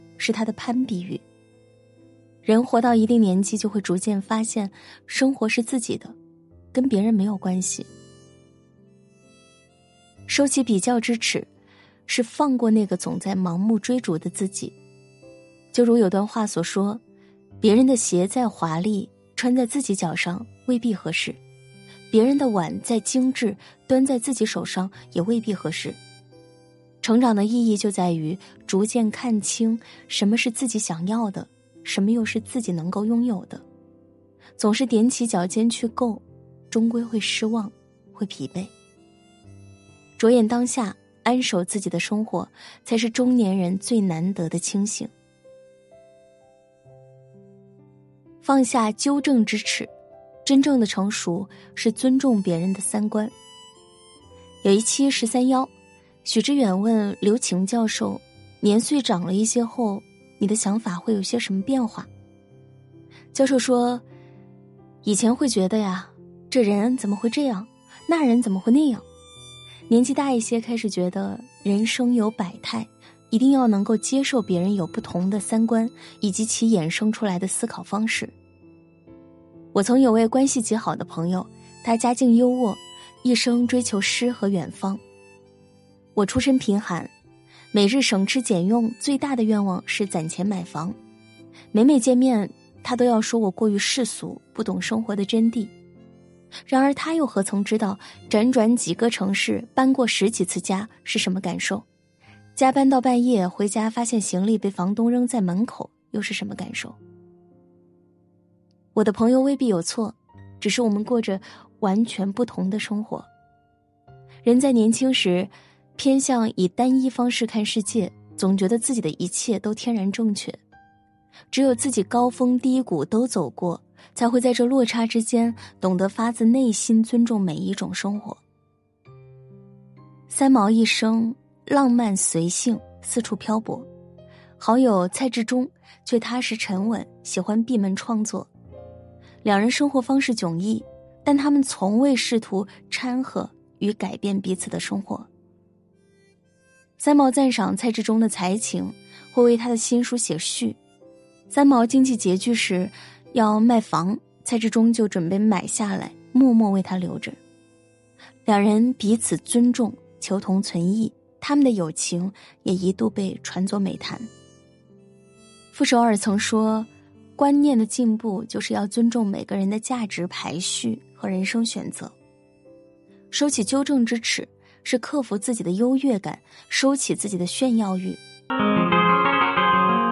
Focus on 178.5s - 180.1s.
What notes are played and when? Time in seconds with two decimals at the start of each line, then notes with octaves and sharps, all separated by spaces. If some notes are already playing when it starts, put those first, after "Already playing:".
Already playing: C4 A#4 C#5
178.59 G#3
178.76 F3
178.92 F3 G#4 C5
179.09 C#4
179.25 C#4 A#4 C#5
179.33 G#4 C5
179.41 C#4 F#4 A#4
179.57 F#3 G#4 C5
179.73 F#3
179.89 A#3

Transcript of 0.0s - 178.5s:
是她的攀比欲。人活到一定年纪，就会逐渐发现，生活是自己的，跟别人没有关系。收起比较之耻，是放过那个总在盲目追逐的自己。就如有段话所说：“别人的鞋再华丽，穿在自己脚上未必合适；别人的碗再精致，端在自己手上也未必合适。”成长的意义就在于逐渐看清什么是自己想要的，什么又是自己能够拥有的。总是踮起脚尖去够，终归会失望，会疲惫。着眼当下，安守自己的生活，才是中年人最难得的清醒。放下纠正之耻，真正的成熟是尊重别人的三观。有一期十三幺。许知远问刘擎教授：“年岁长了一些后，你的想法会有些什么变化？”教授说：“以前会觉得呀，这人怎么会这样，那人怎么会那样。年纪大一些，开始觉得人生有百态，一定要能够接受别人有不同的三观以及其衍生出来的思考方式。”我曾有位关系极好的朋友，他家境优渥，一生追求诗和远方。我出身贫寒，每日省吃俭用，最大的愿望是攒钱买房。每每见面，他都要说我过于世俗，不懂生活的真谛。然而，他又何曾知道，辗转几个城市，搬过十几次家是什么感受？加班到半夜回家，发现行李被房东扔在门口，又是什么感受？我的朋友未必有错，只是我们过着完全不同的生活。人在年轻时。偏向以单一方式看世界，总觉得自己的一切都天然正确。只有自己高峰低谷都走过，才会在这落差之间懂得发自内心尊重每一种生活。三毛一生浪漫随性，四处漂泊。好友蔡志忠却踏实沉稳，喜欢闭门创作。两人生活方式迥异，但他们从未试图掺和与改变彼此的生活。三毛赞赏蔡志忠的才情，会为他的新书写序。三毛经济拮据时要卖房，蔡志忠就准备买下来，默默为他留着。两人彼此尊重，求同存异，他们的友情也一度被传作美谈。傅首尔曾说：“观念的进步，就是要尊重每个人的价值排序和人生选择，收起纠正之耻。”是克服自己的优越感，收起自己的炫耀欲。